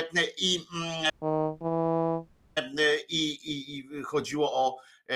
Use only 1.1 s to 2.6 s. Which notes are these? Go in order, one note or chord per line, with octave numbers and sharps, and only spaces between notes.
D#3
E3